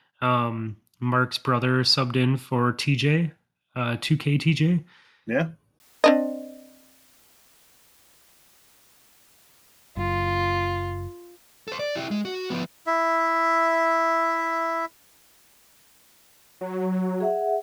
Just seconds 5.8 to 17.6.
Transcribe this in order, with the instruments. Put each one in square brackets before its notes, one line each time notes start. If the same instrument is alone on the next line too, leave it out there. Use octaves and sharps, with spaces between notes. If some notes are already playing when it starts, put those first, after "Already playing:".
[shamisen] C4 D4 D#5
[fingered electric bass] F#1 [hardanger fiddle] F4
[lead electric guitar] A4 C5
D5
E4 G4
G#3
F#4
F3 B3
[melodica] E4 E5
[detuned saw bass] F#3
[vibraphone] G#4 E5 F#5